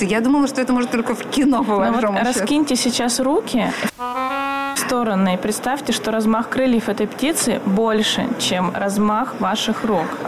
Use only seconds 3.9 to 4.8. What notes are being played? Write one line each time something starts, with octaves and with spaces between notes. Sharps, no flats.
B3
C4
C#4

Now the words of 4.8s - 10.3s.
стороны и представьте, что размах крыльев этой птицы больше, чем размах ваших рук.